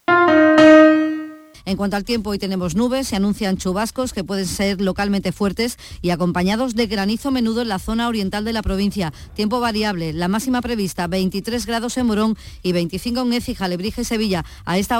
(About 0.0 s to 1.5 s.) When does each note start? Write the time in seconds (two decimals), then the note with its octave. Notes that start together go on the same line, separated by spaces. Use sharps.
0.08 F4
0.28 D#4
0.58 D#4